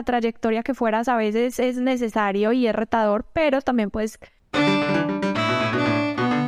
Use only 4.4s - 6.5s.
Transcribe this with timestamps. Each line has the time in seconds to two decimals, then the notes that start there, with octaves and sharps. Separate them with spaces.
4.54 D3 D4
4.67 G3
4.82 D3
4.89 G3
4.94 E3
5.09 G3
5.22 G3
5.35 A2 E4
5.49 B2
5.60 A2
5.73 B2 D4
5.86 A2
6.18 B2 B3
6.31 D3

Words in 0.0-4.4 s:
trayectoria que fueras, a veces es necesario y es retador, pero también puedes